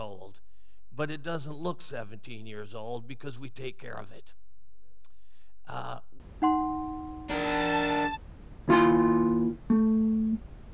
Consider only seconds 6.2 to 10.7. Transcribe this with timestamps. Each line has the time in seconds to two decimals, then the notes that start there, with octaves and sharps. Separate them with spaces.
6.42 D#4 F#5 C6
7.30 D4 A#4 A5
8.68 D#2 E4 F4 G#5 C6
9.70 A3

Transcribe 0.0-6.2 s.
old, but it doesn't look 17 years old because we take care of it. Uh,